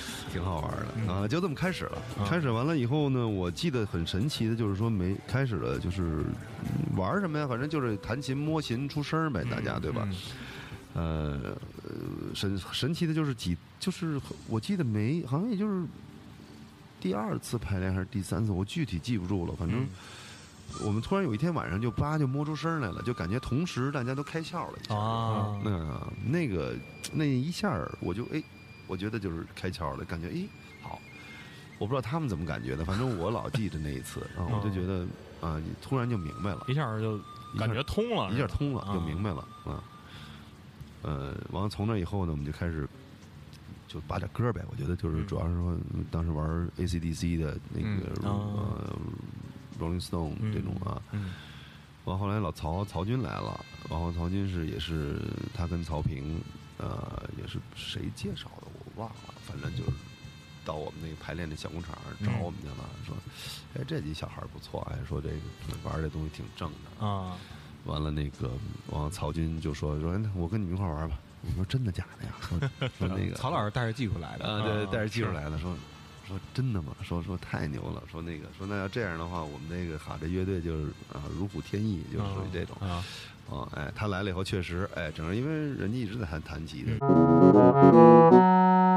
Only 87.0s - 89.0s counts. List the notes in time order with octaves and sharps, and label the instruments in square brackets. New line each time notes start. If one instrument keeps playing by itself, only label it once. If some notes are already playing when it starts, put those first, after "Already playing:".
Already playing: [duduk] C#3
[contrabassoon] F#2
E2
E2
F#2
[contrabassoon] G#2 [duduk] B2
[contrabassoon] F#2
[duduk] C#3
[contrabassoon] F#2
[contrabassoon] A#2 [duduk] E3
[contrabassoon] B2 [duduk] F#3